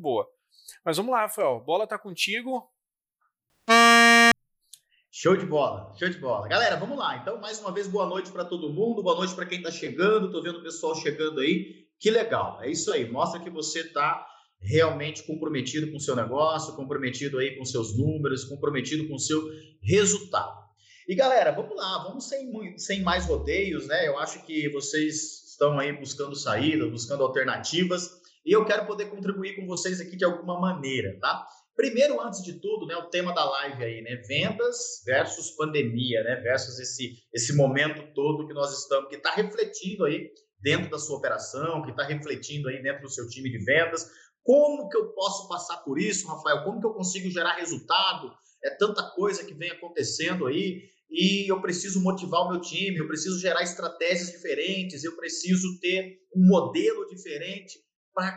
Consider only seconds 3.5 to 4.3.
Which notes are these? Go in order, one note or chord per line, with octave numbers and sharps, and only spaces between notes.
A#3